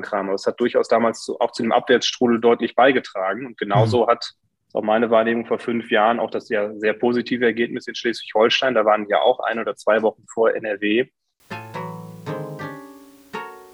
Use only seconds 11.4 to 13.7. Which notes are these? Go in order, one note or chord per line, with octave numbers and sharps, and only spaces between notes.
A2 F4 A4 F5 G#5
E3 F#3 E4 F#4
D3 D#3 G#3 C4
C#4 D4 G4
F#4 A4 A#4 C#5